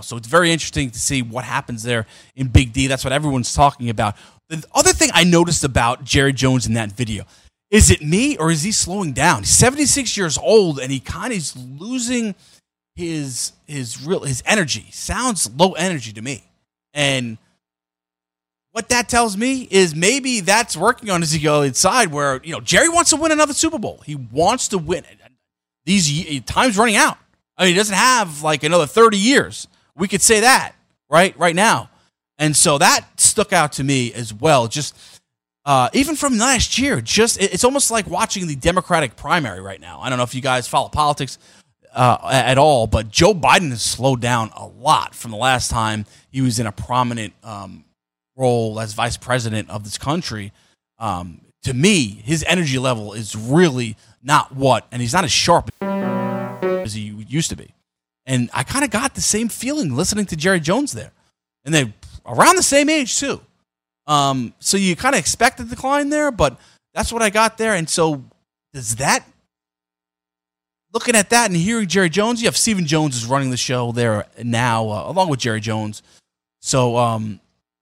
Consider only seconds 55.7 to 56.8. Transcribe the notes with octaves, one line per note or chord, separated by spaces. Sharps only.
G3
B2 F#3
F#3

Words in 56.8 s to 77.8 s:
as he used to be. And I kind of got the same feeling listening to Jerry Jones there. And they're around the same age, too. Um, so you kind of expect a decline there, but that's what I got there. And so does that, looking at that and hearing Jerry Jones, you have Stephen Jones is running the show there now, uh, along with Jerry Jones. So um,